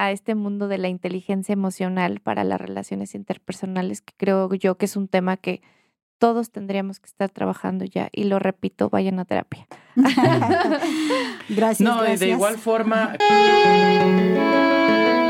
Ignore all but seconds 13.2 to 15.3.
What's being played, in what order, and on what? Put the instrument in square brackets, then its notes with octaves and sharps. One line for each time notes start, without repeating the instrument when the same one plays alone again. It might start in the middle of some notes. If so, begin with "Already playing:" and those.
Already playing: [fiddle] G#4
[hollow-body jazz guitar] A3
F#4
F#3
F#3
F#3
A3
[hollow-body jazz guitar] C#4 [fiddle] E4
[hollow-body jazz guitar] C#4
C#4
A3
B3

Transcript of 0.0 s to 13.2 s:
a este mundo de la inteligencia emocional para las relaciones interpersonales, que creo yo que es un tema que todos tendríamos que estar trabajando ya. Y lo repito, vayan a terapia. gracias. No, de igual forma,